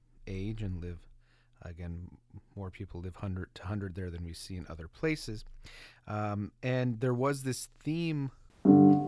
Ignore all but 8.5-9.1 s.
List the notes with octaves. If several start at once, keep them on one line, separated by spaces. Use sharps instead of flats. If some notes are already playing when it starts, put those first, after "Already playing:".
G2 D3